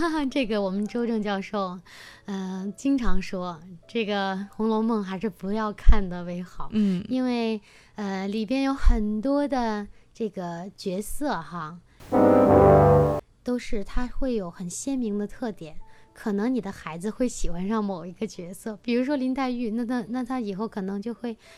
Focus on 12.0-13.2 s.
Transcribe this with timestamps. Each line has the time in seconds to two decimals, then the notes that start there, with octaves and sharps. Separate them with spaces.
12.13 G#2 G3 B3 C4 D4
12.47 D2 G2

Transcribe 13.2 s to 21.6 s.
都是它会有很鲜明的特点。可能你的孩子会喜欢上某一个角色，比如说林黛玉，那他那他以后可能就会，